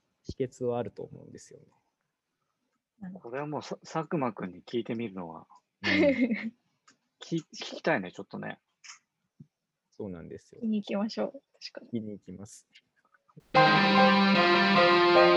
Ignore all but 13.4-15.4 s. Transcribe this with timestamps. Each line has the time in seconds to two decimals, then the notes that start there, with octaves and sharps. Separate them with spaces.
13.55 D#3 C5 G5 C6
13.67 G#3
13.75 G3
13.95 C5 G5 C6
14.35 F3 C5 F5 C6
14.55 G3
14.75 F3 C5 F5 C6
15.15 C5 D#5 G5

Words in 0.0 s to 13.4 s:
秘訣はあると思うんですよこれはもうさ佐久間くんに聞いてみるのは、ね。聞聞きたいね、ちょっとね。そうなんですよ見。に行きましょう。確か見に行きます。